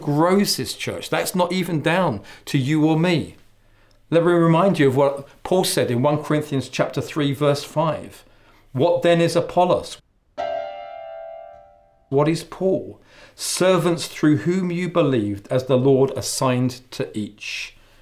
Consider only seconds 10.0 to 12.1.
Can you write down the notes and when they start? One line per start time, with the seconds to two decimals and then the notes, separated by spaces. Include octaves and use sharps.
10.38 D5 E5 F5 G5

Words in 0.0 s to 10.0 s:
grows his church. That's not even down to you or me. Let me remind you of what Paul said in 1 Corinthians chapter 3 verse 5. What then is Apollos?